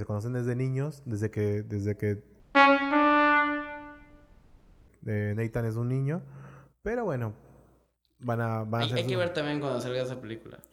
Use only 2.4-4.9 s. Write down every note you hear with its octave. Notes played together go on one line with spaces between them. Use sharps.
C#4
D4